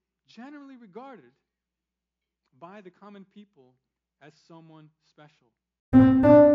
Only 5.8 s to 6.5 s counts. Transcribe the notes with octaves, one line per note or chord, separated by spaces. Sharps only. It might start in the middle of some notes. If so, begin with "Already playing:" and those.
C4
D4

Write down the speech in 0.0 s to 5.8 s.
generally regarded by the common people as someone special.